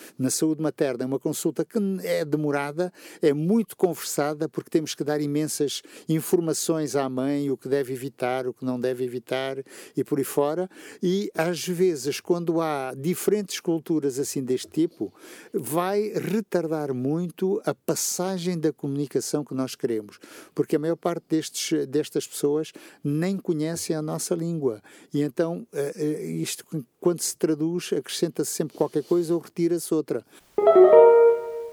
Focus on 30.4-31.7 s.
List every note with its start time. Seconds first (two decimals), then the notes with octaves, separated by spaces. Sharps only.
30.58 G#4
30.67 E5
30.75 F#4
30.84 D#5
30.93 A#4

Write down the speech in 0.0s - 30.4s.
na saúde materna, é uma consulta que é demorada, é muito conversada, porque temos que dar imensas informações à mãe, o que deve evitar, o que não deve evitar e por aí fora. E às vezes, quando há diferentes culturas assim deste tipo, vai retardar muito a passagem da comunicação que nós queremos porque a maior parte destes, destas pessoas nem conhecem a nossa língua. E então, eh, eh, isto, quando se traduz, acrescenta-se sempre qualquer coisa ou retira-se outra.